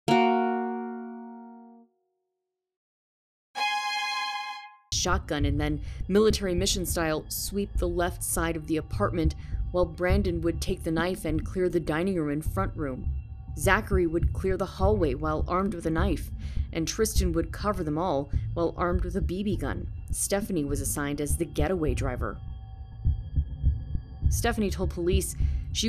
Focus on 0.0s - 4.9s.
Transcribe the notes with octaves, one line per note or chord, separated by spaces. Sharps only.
A#3 F#4
G#5 C6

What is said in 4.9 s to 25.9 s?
shotgun and then, military mission style, sweep the left side of the apartment while Brandon would take the knife and clear the dining room and front room. Zachary would clear the hallway while armed with a knife, and Tristan would cover them all while armed with a BB gun. Stephanie was assigned as the getaway driver. Stephanie told police she